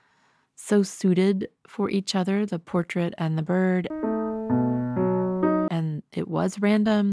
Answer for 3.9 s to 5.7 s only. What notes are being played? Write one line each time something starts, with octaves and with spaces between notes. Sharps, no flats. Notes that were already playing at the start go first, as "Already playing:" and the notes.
Already playing: D#4
A3
B2
F#3
D#4